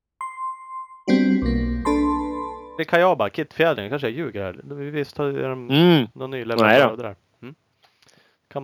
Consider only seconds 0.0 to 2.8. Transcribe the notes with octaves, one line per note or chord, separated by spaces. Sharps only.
C6
G3 B3 C4 D4 F#4
B1 A#3
D4 A4 B4 A5 B5 C6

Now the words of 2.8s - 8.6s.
det Kayaba? Kitfjädring? Kanske jag ljuger här. Visst har de Mm. någon ny leverantör av det där? Mm. Kan